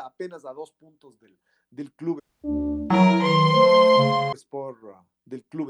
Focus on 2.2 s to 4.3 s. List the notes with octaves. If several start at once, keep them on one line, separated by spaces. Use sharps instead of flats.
D2 D4
E3 F#3 E4 A#4
D#3 B4 C6
A3 C5
C#3